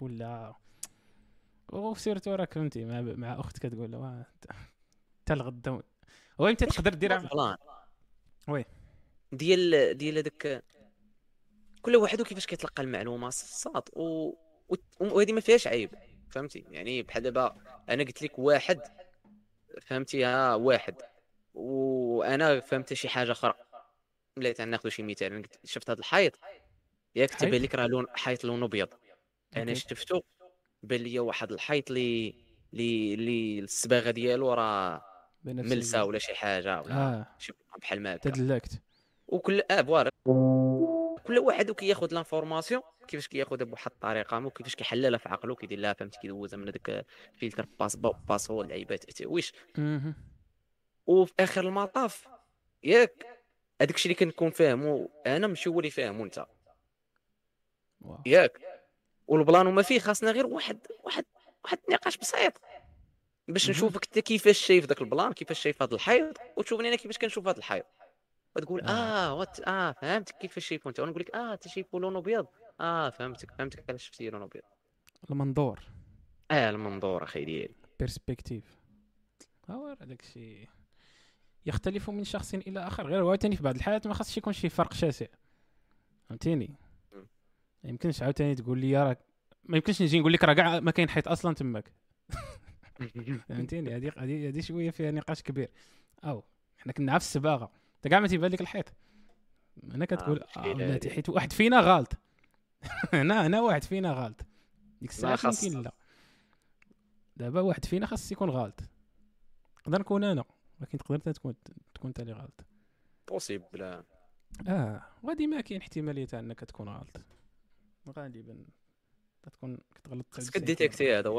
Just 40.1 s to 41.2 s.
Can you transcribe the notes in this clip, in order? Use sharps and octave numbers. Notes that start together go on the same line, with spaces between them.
C3
E4